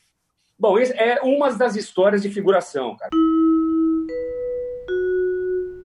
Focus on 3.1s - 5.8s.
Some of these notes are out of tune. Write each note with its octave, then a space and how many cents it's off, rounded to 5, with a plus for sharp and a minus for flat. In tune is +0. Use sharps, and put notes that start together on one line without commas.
E4 -35
B4 +0
F#4 -15